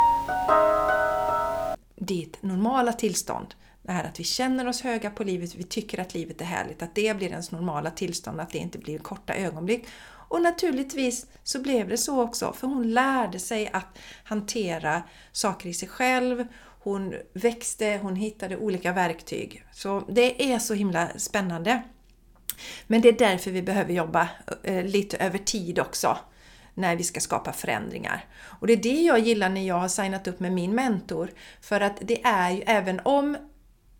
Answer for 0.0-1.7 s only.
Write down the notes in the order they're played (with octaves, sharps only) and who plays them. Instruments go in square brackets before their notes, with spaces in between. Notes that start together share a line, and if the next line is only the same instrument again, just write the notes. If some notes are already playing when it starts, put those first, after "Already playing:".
Already playing: [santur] C#4 A#5
F#5
G#3 D#4 E5
F#5
E5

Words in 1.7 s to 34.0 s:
ditt normala tillstånd. Det här att vi känner oss höga på livet, vi tycker att livet är härligt, att det blir ens normala tillstånd, att det inte blir korta ögonblick. Och naturligtvis så blev det så också, för hon lärde sig att hantera saker i sig själv, hon växte, hon hittade olika verktyg. Så det är så himla spännande. Men det är därför vi behöver jobba eh, lite över tid också när vi ska skapa förändringar. Och det är det jag gillar när jag har signat upp med min mentor. För att det är ju, även om